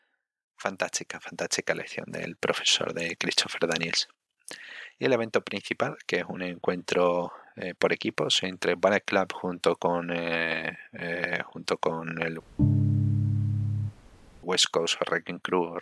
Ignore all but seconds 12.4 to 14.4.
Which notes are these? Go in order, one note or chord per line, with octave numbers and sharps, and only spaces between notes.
G#2 C#3 G#3 D4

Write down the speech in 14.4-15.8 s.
West Coast Wrecking Crew